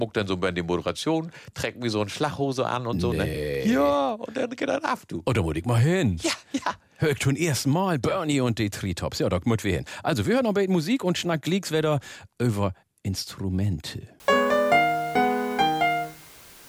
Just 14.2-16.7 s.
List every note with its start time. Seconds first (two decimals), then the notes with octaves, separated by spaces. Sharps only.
14.28 G#3 B3 C#5
14.50 D5
14.72 D#3 F5
15.15 G#3 B3 F#5
15.59 D#3 G5
15.81 F5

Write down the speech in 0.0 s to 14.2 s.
muck dann so bei der Moderation, trägt mir so eine Schlaghose an und so, Nee. ne? Ja, und dann geht das ab, du. Oh, da muss ich mal hin. Ja, ja. Hör ich schon erst mal Bernie und die Treetops. Ja, da müssen wir hin. Also, wir hören noch ein bisschen Musik und schnack gleich wieder über Instrumente.